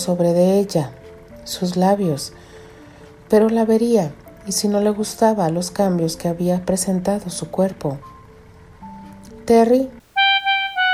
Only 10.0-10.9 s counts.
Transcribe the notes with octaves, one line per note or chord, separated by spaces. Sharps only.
G5
G5
F#5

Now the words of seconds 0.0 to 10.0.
sobre de ella, sus labios. Pero la vería y si no le gustaba los cambios que había presentado su cuerpo. Terry